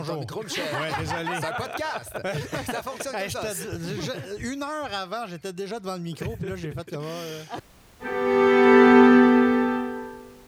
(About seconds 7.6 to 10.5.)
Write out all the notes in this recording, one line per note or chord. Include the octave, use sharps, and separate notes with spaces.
B3 G4 A4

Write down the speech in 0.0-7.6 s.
Bonjour. ton micro, Michel? Ouais, désolé. C'est un podcast. ça fonctionne Hey, comme ça. je- une heure avant, j'étais déjà devant le micro, puis là, j'ai fait comme euh,